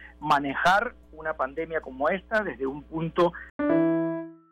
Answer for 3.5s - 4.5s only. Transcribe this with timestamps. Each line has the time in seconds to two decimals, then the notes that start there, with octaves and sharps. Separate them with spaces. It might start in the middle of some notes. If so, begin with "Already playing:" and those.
3.59 D4
3.69 E3 E4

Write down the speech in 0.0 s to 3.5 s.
manejar una pandemia como esta desde un punto